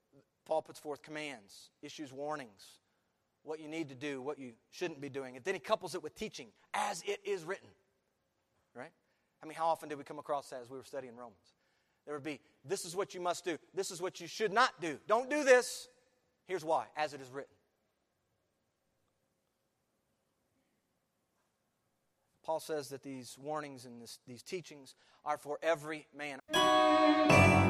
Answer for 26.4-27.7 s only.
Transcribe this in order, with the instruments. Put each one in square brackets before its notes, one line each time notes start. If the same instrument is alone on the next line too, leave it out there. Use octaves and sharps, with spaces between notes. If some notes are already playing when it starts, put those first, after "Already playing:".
[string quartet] D#4 [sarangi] F#4 [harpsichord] G#5 B5
[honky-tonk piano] F#1 E5 E7 [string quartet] G2 [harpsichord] B4 D5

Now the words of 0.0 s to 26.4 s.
Paul puts forth commands, issues warnings, what you need to do, what you shouldn't be doing. And then he couples it with teaching, as it is written, right? I mean, how often did we come across that as we were studying Romans? There would be, this is what you must do, this is what you should not do. Don't do this. Here's why, as it is written. Paul says that these warnings and this, these teachings are for every man.